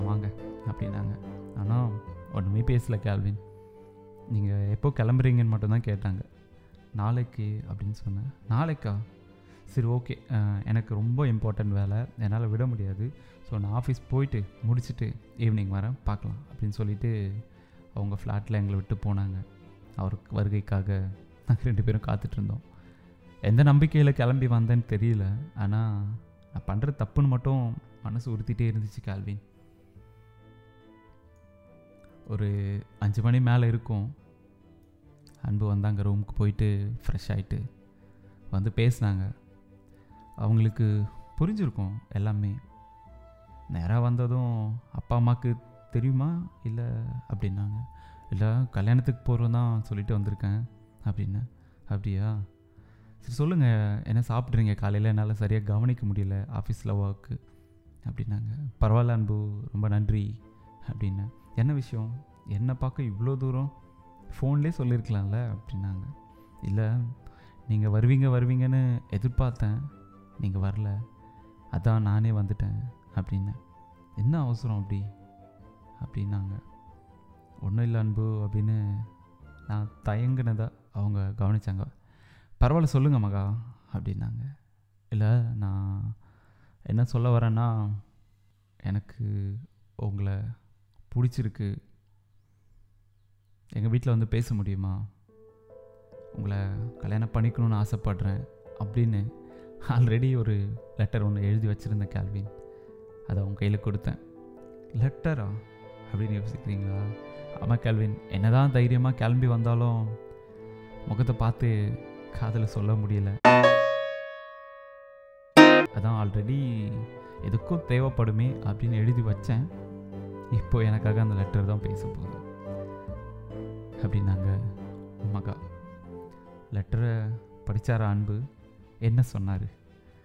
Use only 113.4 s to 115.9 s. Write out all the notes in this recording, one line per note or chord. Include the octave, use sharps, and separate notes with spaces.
B2 D#5 A5
C#5 D#5
D#3 C4 D#4 F4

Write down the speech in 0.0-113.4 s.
வாங்க. அப்படின்னாங்க. ஆனால் ஒன்றுமே பேசல கால்வின். நீங்கள் எப்போ கிளம்புறீங்கன்னு மட்டும்தான் கேட்டாங்க. நாளைக்கு அப்படின்னு சொன்னேன். நாளைக்கா? சரி ஓகே. எனக்கு ரொம்ப இம்பார்ட்டன்ட் வேலை. என்னால் விட முடியாது. ஸோ நான் ஆஃபீஸ் போயிட்டு முடிச்சுட்டு ஈவினிங் வரேன். பார்க்கலாம் அப்படின்னு சொல்லிட்டு அவங்க ஃப்ளாட்டில் எங்களை விட்டு போனாங்க. அவருக்கு வருகைக்காக நாங்கள் ரெண்டு பேரும் காத்துட்ருந்தோம் எந்த நம்பிக்கையில் கிளம்பி வந்தேன்னு தெரியல. ஆனால் நான் பண்ணுற தப்புன்னு மட்டும் மனசு உறுத்திட்டே இருந்துச்சு கால்வின். ஒரு அஞ்சு மணி மேலே இருக்கும். அன்பு வந்தாங்க ரூமுக்கு போயிட்டு ஃப்ரெஷ் ஆகிட்டு வந்து பேசினாங்க. அவங்களுக்கு புரிஞ்சிருக்கும் எல்லாமே. நேராக வந்ததும் அப்பா அம்மாவுக்கு தெரியுமா? இல்லை அப்படின்னாங்க. இல்லை கல்யாணத்துக்கு போகிறோம் தான் சொல்லிட்டு வந்திருக்கேன் அப்படின்னு. அப்படியா? சரி சொல்லுங்கள் என்ன சாப்பிட்றீங்க? காலையில் என்னால் சரியாக கவனிக்க முடியல. ஆஃபீஸில் ஒர்க்கு அப்படின்னாங்க. பரவாயில்ல அன்பு. ரொம்ப நன்றி அப்படின்னு. என்ன விஷயம்? என்னை பார்க்க இவ்வளோ தூரம் ஃபோன்லேயே சொல்லியிருக்கலாம்ல? அப்படின்னாங்க. இல்லை நீங்கள் வருவீங்க வருவீங்கன்னு எதிர்பார்த்தேன். நீங்கள் வரல. அதான் நானே வந்துட்டேன் அப்படின்னேன் என்ன அவசரம் அப்படி? அப்படின்னாங்க. ஒன்றும் இல்லை அன்பு அப்படின்னு நான் தயங்கினதா அவங்க கவனித்தாங்க பரவாயில்ல சொல்லுங்கள் மகா அப்படின்னாங்க. இல்லை நான் என்ன சொல்ல வரேன்னா எனக்கு உங்களை பிடிச்சிருக்கு. எங்கள் வீட்டில் வந்து பேச முடியுமா? உங்களை கல்யாணம் பண்ணிக்கணும்னு ஆசைப்படுறேன் அப்படின்னு ஆல்ரெடி ஒரு லெட்டர் ஒன்று எழுதி வச்சுருந்தேன் கேள்வின் அதை அவங்க கையில் கொடுத்தேன். லெட்டரா அப்படின்னு யோசிக்கிறீங்களா? ஆமாம் கேல்வின் என்னதான் தைரியமாக கிளம்பி வந்தாலும் முகத்தை பார்த்து காதில் சொல்ல முடியல.